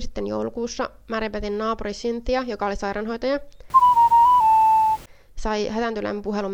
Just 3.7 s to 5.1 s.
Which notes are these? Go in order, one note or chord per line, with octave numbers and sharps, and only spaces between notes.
C6
B5
A#5
A#5
B5
A5